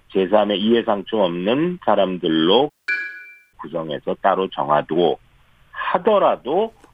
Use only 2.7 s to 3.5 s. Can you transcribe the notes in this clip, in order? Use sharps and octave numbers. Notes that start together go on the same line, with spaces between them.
F#6 G#6 D7